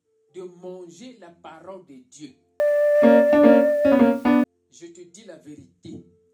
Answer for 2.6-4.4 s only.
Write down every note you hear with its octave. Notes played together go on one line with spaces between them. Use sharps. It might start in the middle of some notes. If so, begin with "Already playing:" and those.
Already playing: D5
A#3 C#4
D4
A#3 C#4
C#4
B3
A#3 C#4
B3 D4